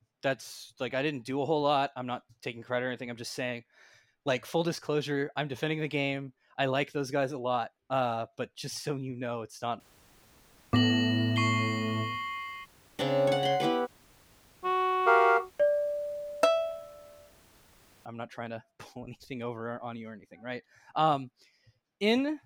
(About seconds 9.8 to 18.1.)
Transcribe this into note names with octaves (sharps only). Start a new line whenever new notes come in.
A2 B3 D6 A#6 F#7
C#6 C7 G7
C#3 C4 D4
C#5 F#5
B5 C6
B3 E4 G4 B4
F#4
G4 A#4 F5
D5
E5